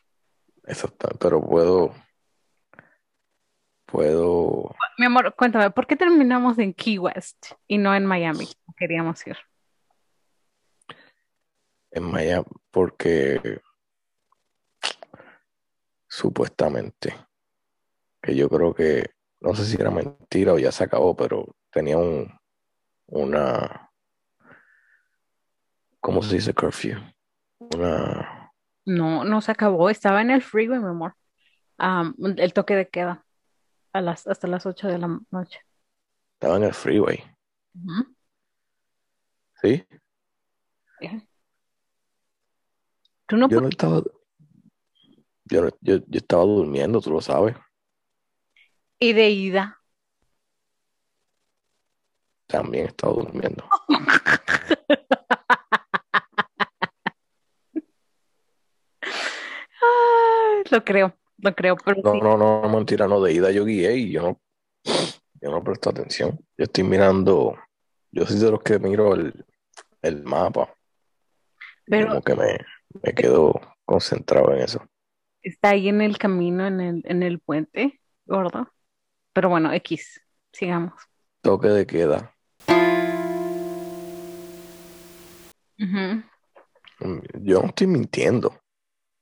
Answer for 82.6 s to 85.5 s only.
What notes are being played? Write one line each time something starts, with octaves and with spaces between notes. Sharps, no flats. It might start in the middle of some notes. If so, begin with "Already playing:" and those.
F3 E4 F4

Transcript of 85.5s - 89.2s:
Mm, Yo no estoy mintiendo